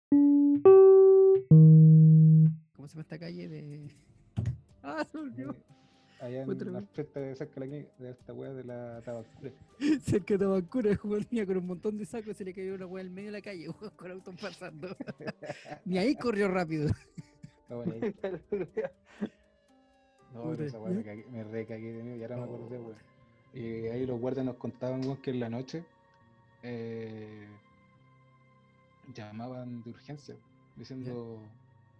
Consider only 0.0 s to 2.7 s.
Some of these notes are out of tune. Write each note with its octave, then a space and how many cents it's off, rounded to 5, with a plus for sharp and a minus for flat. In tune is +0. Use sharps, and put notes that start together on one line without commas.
D4 -45
G4 -35
D#3 +25